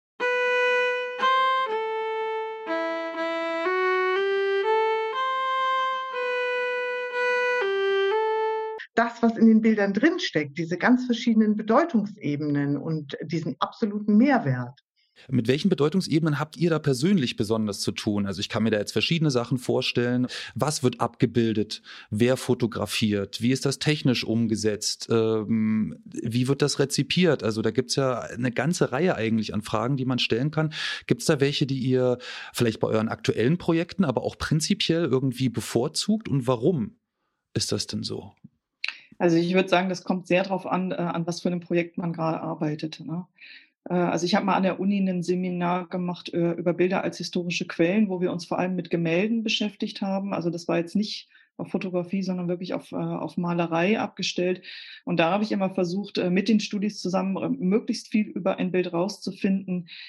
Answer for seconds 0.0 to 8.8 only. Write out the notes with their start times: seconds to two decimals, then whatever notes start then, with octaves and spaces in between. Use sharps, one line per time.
0.20 B4
1.19 C5
1.68 A4
2.67 E4
3.16 E4
3.65 F#4
4.16 G4
4.65 A4
5.15 C5
6.13 B4
7.13 B4
7.61 G4
8.11 A4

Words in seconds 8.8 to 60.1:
das, was in den Bildern drinsteckt, diese ganz verschiedenen Bedeutungsebenen und diesen absoluten Mehrwert. Mit welchen Bedeutungsebenen habt ihr da persönlich besonders zu tun? Also ich kann mir da jetzt verschiedene Sachen vorstellen. Was wird abgebildet? Wer fotografiert? Wie ist das technisch umgesetzt? Ähm, wie wird das rezipiert? Also da gibt's ja eine ganze Reihe eigentlich an Fragen, die man stellen kann. Gibt's da welche, die ihr vielleicht bei euren aktuellen Projekten, aber auch prinzipiell irgendwie bevorzugt? Und warum ist das denn so? Also ich würde sagen, das kommt sehr darauf an, äh, an was für einem Projekt man gerade arbeitet. Ne? Äh, also ich habe mal an der Uni ein Seminar gemacht äh, über Bilder als historische Quellen, wo wir uns vor allem mit Gemälden beschäftigt haben. Also das war jetzt nicht auf Fotografie, sondern wirklich auf, äh, auf Malerei abgestellt. Und da habe ich immer versucht, äh, mit den Studis zusammen äh, möglichst viel über ein Bild rauszufinden,